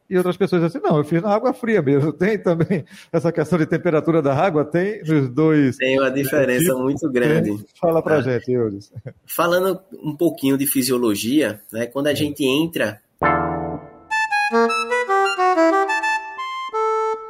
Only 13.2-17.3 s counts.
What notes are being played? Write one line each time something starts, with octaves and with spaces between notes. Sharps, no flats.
E2 D3 F4 A4 F5
A5
G#5
A#3
E6
B4
G4
F6
F#4
E4
G4
A5
A5
C6
A4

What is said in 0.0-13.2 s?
E outras pessoas dizem assim, não, eu fiz na água fria mesmo. Tem também essa questão de temperatura da água? Tem nos dois. Tem uma diferença tipos. muito grande. Tem. Fala pra ah. gente, Eudes. Falando um pouquinho de fisiologia, né, quando a é. gente entra